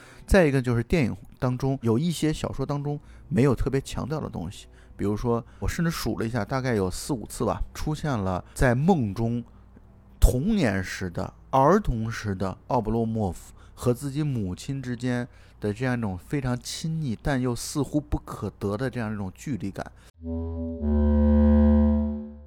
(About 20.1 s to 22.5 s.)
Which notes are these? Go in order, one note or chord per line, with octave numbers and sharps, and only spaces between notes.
E2
D2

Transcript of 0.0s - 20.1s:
再一个就是电影当中有一些小说当中没有特别强调的东西，比如说我甚至数了一下，大概有四五次吧，出现了在梦中童年时的儿童时的奥布洛莫夫和自己母亲之间的这样一种非常亲昵但又似乎不可得的这样一种距离感，